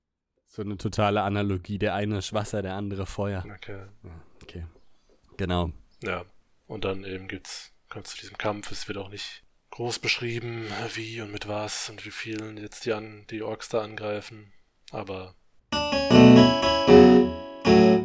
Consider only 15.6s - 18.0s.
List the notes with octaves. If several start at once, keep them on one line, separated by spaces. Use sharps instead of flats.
D4
C#4
B1 B2 A3 D4
C#4 E4
C#4 E4
E2 C#3 F#3
A2 F#3 C#4